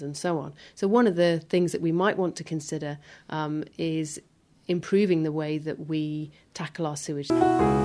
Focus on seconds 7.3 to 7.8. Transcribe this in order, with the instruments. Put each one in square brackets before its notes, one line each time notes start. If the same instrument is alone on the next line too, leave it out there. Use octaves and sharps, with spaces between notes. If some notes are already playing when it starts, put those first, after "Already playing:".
Already playing: [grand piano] B2 E4
F#4
C#2 G#4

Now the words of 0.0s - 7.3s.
and so on. So one of the things that we might want to consider um, is improving the way that we tackle our sewage